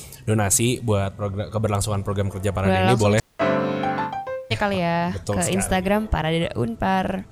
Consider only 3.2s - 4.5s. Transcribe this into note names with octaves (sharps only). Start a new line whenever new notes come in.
A1 G2 D3 A3 C4 E5
G5
A5
G5
C5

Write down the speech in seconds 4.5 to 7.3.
cek kali ya Betul ke sekali. Instagram Parade Unpar.